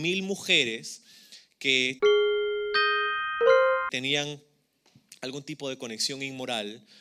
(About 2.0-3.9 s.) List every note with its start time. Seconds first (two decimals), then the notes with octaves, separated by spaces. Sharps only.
2.02 G#4 F6 C7 G7
2.74 D#6 G6 A#6 D#7 G7
3.41 A#4
3.46 C5 C6 F6 C7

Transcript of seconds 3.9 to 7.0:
tenían algún tipo de conexión inmoral